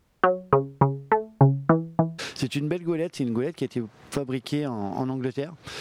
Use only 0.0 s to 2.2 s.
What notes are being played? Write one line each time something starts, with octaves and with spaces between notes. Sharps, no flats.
F#3
C#3
C#3
A3
C#3
E3
E3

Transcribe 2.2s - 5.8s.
C'est une belle goélette, c'est une goélette qui a été fabriquée en, en Angleterre